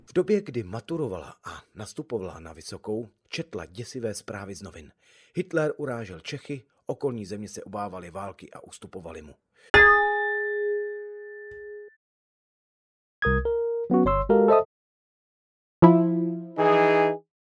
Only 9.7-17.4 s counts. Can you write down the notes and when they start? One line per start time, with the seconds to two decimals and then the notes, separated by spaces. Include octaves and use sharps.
9.74 G#4 A6
13.22 C2 A#4 D#6 G#6
13.45 A#4
13.90 F#3 B3 C#4 F#4
14.05 G1 C#5 C6 E6
14.29 G#3 F#4 G4 A4 A#4 F5
14.48 A4 C5 D#5 E5 A5 D#6
15.82 F3 E4
16.58 E3 D#4 G#4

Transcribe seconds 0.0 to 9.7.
V době, kdy maturovala a nastupovala na vysokou, četla děsivé zprávy z novin. Hitler urážel Čechy, okolní země se obávaly války a ustupovali mu.